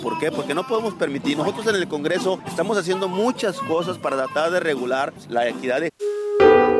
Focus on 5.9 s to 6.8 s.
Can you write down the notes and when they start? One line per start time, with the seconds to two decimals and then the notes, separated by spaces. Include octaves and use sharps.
6.01 G#4
6.40 B3 D#4 G4 A4 B4 C5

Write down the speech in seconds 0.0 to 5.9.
¿Por qué? Porque no podemos permitir. Nosotros en el Congreso estamos haciendo muchas cosas para tratar de regular la equidad de